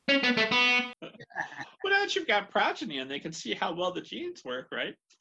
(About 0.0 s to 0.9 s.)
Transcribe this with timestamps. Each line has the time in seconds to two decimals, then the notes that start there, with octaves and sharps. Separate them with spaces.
0.09 C#4
0.23 B3
0.37 A3
0.52 B3